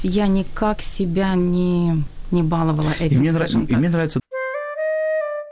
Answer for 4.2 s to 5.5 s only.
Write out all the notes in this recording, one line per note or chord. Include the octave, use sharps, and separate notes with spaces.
C5
D5
D#5
D5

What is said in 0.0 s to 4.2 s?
я никак себя не, не баловала этим, И мне, нра- и мне нравится